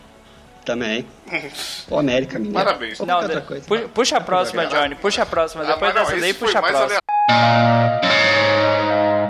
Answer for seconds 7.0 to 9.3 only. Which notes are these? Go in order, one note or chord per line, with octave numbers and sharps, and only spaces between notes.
G#5
A#2 D#5
F5
D#5
F5
D#5
F#2
G#2 C#5
C#5
D#5
F5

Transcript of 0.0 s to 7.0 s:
Também. Pô, América, menino. Parabéns. Ou Não, outra coisa. pu- puxa a próxima, Johnny. Puxa a próxima. Ah, Depois mas não, dessa daí, puxa a mais próxima.